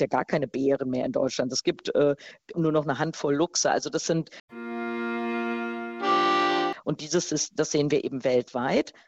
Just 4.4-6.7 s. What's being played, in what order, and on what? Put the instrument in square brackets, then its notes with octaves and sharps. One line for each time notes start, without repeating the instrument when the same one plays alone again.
[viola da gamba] A#3 F4
[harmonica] F3 D4 G4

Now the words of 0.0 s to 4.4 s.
es ja gar keine Bären mehr in Deutschland. Es gibt äh, nur noch eine Handvoll Luchse. Also das sind,